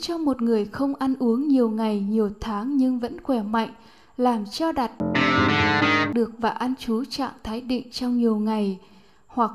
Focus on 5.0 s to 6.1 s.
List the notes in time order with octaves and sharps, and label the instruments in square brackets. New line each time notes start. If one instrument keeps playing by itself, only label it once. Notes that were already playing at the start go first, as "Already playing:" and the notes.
Already playing: [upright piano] F1
[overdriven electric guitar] C3 [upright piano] D4
[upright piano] G#2
[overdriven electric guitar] D3
[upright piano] G#2
[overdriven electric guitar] D#3 [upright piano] D4